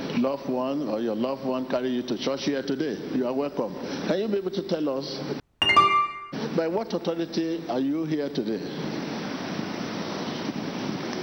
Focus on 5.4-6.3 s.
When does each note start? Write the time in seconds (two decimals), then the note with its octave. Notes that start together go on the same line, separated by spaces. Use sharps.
5.62 F7
5.69 C7
5.77 D6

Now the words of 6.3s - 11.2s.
by what authority are you here today?